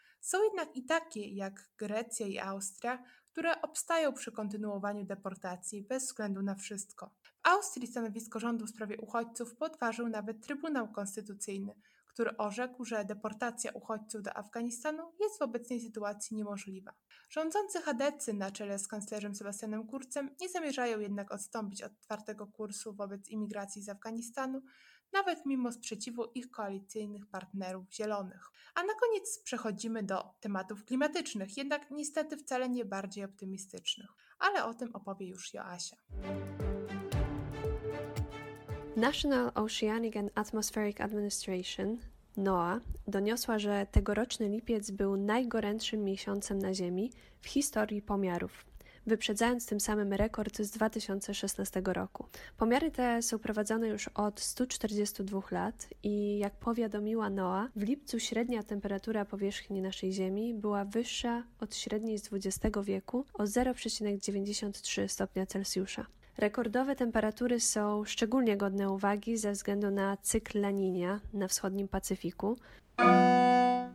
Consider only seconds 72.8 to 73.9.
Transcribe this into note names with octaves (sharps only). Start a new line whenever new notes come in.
F#3 G#3 B3 F4